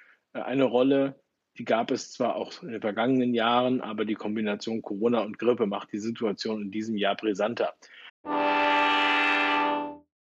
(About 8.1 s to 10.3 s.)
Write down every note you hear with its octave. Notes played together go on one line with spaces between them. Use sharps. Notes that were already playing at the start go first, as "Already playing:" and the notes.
E2 G3 D4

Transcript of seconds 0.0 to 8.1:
äh, eine Rolle. Die gab es zwar auch in den vergangenen Jahren, aber die Kombination Corona und Grippe macht die Situation in diesem Jahr brisanter.